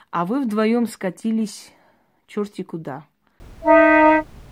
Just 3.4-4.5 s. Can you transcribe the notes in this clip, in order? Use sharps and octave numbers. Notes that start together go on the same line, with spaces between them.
D#4 E5